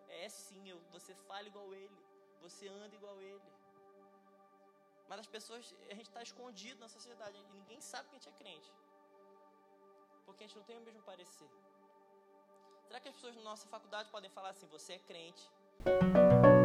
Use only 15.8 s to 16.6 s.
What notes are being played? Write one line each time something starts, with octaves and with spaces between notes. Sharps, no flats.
F#4 C#5
F#3
B3 D5
B2
D4 C#5